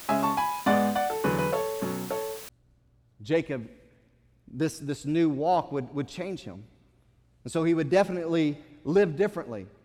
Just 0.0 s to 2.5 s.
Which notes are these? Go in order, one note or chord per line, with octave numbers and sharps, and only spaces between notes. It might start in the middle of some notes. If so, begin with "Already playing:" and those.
C#3 G#3 C#4 E5 G#5
A5 C#6
G#5 B5
G#2 G#3 B3 D5 F#5
D5 F#5
A4
E2 D3 F#3 B4
B4
A4 C#5
B2 F#3 C#4
A4 C#5